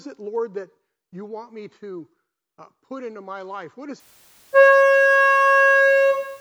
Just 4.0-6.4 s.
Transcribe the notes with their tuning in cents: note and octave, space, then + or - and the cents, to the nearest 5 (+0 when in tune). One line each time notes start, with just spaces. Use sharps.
C#5 -20